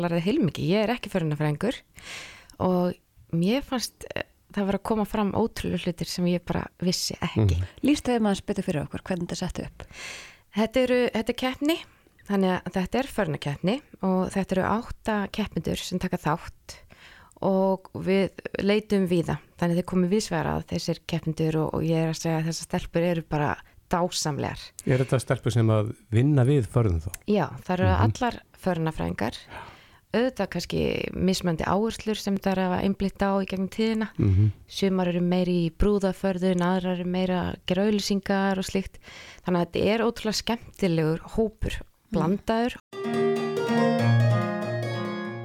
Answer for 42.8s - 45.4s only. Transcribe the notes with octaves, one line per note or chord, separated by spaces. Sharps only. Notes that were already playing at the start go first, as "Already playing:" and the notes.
G4
D#3 A#3
G4
D#2 G4
A#4
D#3 A#3
C5
A#2 C#5
D#5
F3 G#3
D#5
A#2 D#5
C#5
F3 G#3
C#5
A#2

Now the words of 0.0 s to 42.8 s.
læra það heilmikið, ég er ekki förunafræðingur og mér fannst eh, það var að koma fram ótrúlega hlutir sem ég bara vissi ekki. Mm. Lýstu þeim að spytu fyrir okkur, hvernig þetta settu upp? Þetta eru, þetta er keppni, þannig að þetta er förunakeppni og þetta eru átta keppmyndur sem taka þátt og við leitum við það, þannig þið komum viðsverað þessir keppmyndur og, og ég er að segja að þessar stelpur eru bara dásamlegar. Er þetta stelpur sem að vinna við förðum þá? Já, það eru Mhm. allar förunafræðingar auðvitað kannski mismöndi áherslur sem það er að einblitta á í gegnum tíðina Mhm. sumar eru meiri í brúðaförðun aðrar eru meira að gera auðlýsingar og slíkt þannig að þetta er ótrúlega skemmtilegur hópur, blandaður